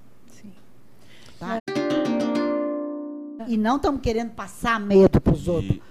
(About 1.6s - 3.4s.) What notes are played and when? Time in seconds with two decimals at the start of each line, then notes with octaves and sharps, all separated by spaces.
1.68 G4
1.75 D4 F4
1.90 C4 D#4
2.05 A#3 D4
2.20 A#3 D4
2.35 D4 F4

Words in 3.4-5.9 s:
É. E não estamos querendo passar medo para os E- outros.